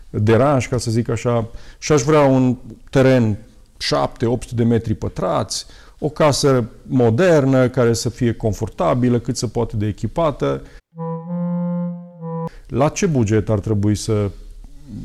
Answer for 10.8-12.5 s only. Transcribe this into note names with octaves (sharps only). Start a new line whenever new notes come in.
E3
F3
E3